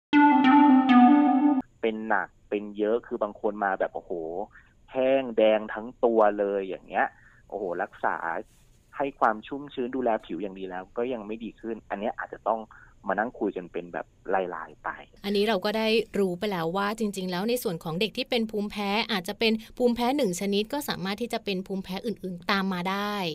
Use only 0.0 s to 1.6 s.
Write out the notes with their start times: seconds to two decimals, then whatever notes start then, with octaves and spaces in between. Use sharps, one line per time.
0.13 D4
0.32 C4
0.44 C4
0.51 D4
0.70 C4
0.89 B3
1.08 D4
1.27 C4
1.41 D4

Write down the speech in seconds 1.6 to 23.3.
เป็นหนัก เป็นเยอะคือบางคนมาแบบโอ้โหแห้งแดงทั้งตัวเลยอย่างเงี้ยโอ้โห รักษาให้ความชุ่มชื้นดูแลผิวอย่างดีแล้ว ก็ยังไม่ดีขึ้น อันนี้อาจจะต้องมานั่งคุยกันเป็นแบบลายๆไปอันนี้เราก็ได้รู้ไปแล้วว่าจริง ๆ แล้วในส่วนของเด็กที่เป็นภูมิแพ้อาจจะเป็นภูมิแพ้หนึ่งชนิด ก็สามารถที่จะเป็นภูมิแพ้อื่น ๆ ตามมาได้